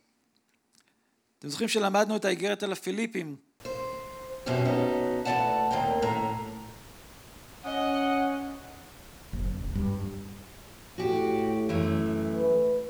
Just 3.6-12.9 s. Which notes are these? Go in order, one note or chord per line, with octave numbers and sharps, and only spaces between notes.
C5
F#2 B2 C4 C#4 G4
B3 C#4 D#4 F#4 A4
E3 A3 C4 D5 F#5 A5
D#2 A#3 C4 G5
A2 A#5
C#4 D#5 F#5
F#1
D1
G2
A2 F#4 G4
F#2 E3 A3
B4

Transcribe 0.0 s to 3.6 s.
אתם זוכרים שלמדנו את האיגרת על הפיליפים,